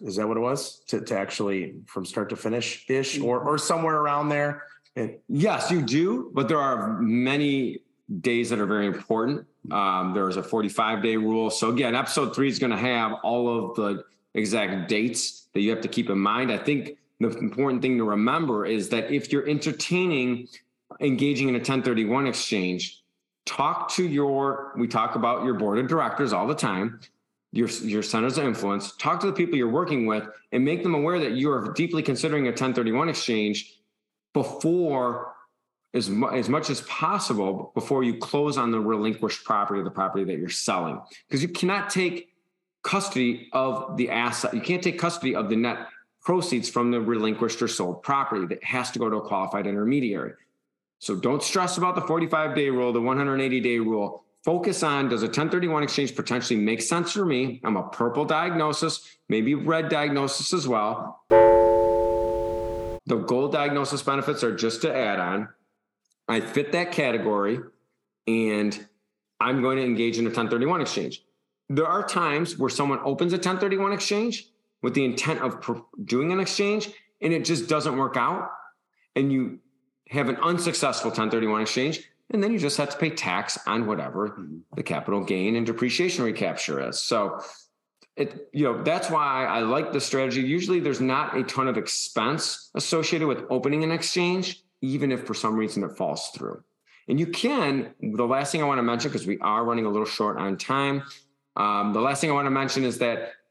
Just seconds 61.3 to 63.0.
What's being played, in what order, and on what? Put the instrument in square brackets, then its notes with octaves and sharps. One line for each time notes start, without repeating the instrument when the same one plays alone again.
[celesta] F4 A4 C#5 A5